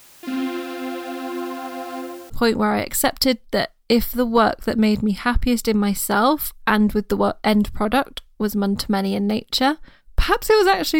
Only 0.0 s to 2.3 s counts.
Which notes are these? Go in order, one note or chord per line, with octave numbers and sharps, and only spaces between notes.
C4 F4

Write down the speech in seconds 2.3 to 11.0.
point where I accepted that if the work that made me happiest in myself and with the end product was one to many in nature, perhaps it was actually